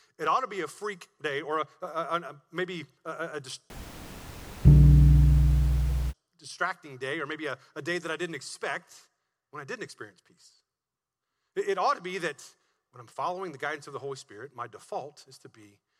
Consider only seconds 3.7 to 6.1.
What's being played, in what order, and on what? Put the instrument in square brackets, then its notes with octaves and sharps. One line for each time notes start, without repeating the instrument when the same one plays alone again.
[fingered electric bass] B1 D3